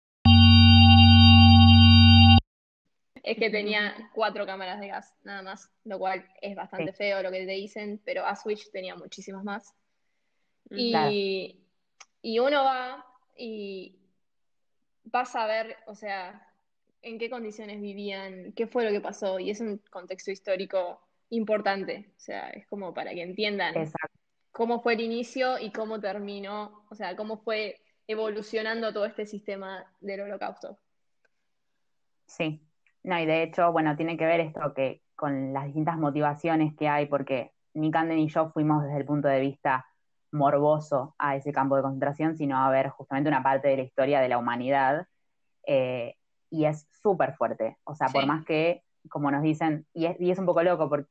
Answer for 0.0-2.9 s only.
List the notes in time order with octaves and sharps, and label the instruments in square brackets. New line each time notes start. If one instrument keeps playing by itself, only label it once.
[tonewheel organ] F#2 A#3 G5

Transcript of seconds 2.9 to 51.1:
es que tenía cuatro cámaras de gas, nada más, lo cual es bastante feo lo que te dicen, pero Aswich tenía muchísimas más. Y, y uno va y vas a ver, o sea, en qué condiciones vivían, qué fue lo que pasó, y es un contexto histórico importante, o sea, es como para que entiendan cómo fue el inicio y cómo terminó, o sea, cómo fue evolucionando todo este sistema del holocausto. Sí, no, y de hecho, bueno, tiene que ver esto que con las distintas motivaciones que hay, porque ni Canden ni yo fuimos desde el punto de vista morboso a ese campo de concentración, sino a ver justamente una parte de la historia de la humanidad. Eh, y es súper fuerte. O sea, por más que, como nos dicen, y es, y es un poco loco